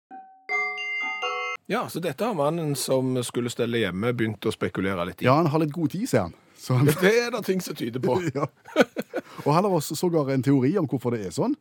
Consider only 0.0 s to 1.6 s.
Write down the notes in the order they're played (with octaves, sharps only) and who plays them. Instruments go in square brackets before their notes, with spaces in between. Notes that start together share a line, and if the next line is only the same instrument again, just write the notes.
[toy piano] C#4
[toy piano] G#4 F#5 D6 [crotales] C7
[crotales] F7
[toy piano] C#4 A5 D#6
[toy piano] G#4 B4 F#5 [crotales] C#6 E6 F7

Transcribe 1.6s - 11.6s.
Ja, så dette har mannen som skulle stelle hjemme, begynt å spekulere litt i. Ja, han har litt god tid, sier han. Så han Det er det ting som tyder på. ja. Og han har også sågar en teori om hvorfor det er sånn.